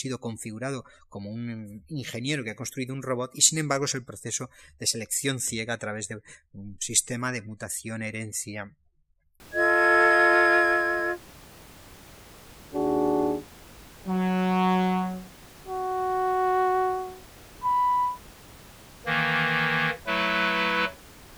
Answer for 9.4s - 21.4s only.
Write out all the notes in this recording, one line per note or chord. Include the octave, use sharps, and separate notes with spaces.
F4 A4 D#5 G#6
D#2 D4 F#4 G#4
F#3
F#4
B5
D#3 E3 A#3
F#3 A3 E4 B4